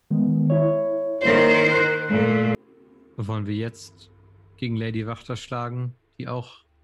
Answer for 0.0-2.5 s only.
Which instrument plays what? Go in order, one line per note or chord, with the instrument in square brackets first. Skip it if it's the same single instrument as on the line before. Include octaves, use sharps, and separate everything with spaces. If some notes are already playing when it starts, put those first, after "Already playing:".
[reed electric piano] D#3 G#3 B3
E4 C#5
[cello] D#3 C5 [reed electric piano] A#3 E4 C#5
[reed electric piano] F#6
[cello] A#2 A3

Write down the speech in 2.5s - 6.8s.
Wollen wir jetzt gegen Lady Wachter schlagen, die auch